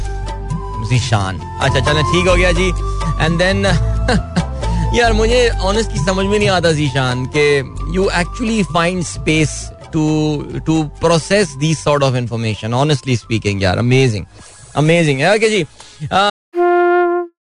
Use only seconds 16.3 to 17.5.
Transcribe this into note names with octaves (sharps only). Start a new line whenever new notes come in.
F4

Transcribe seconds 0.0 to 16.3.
Zeeshan अच्छा चलो ठीक हो गया जी एंड देन यार मुझे honestly समझ में नहीं आता जीशान कि you actually find space to to process this sort of information honestly speaking यार अमेजिंग अमेजिंग है ओके जी